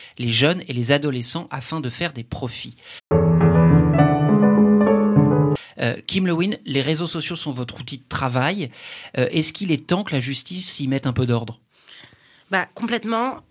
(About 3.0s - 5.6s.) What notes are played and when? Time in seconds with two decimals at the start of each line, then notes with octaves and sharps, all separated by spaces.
3.11 E2 A4 C#5
3.41 E2
3.55 B4 D5
3.70 D3
3.93 E5
3.98 D3 D5 F#5
4.29 G#3
4.42 B4 D5
4.58 G#3
4.81 D5
4.86 G#3 A4 C#5
5.16 D3
5.31 G#4 B4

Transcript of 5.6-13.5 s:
Euh, Kim Lewin, les réseaux sociaux sont votre outil de travail. Euh, Est-ce qu'il est temps que la justice s'y mette un peu d'ordre? Bah, complètement.